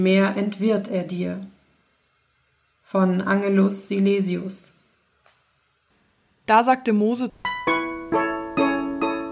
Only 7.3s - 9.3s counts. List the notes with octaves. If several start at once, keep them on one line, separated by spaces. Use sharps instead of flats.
B5
E4 B4 C#6
E4 A4 C#5
C#4 E4 A4 C#5 D#6
E4 A4 C#5 D#6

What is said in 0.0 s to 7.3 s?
mehr entwirrt er dir. Von Angelus Silesius. Da sagte Mose